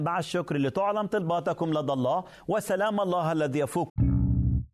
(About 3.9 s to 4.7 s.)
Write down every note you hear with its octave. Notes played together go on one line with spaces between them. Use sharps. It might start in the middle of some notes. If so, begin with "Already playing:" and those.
D1 B1 C#4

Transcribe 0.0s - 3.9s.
مع الشكر لتعلم طلباتكم لدى الله. وسلام الله الذي يفوق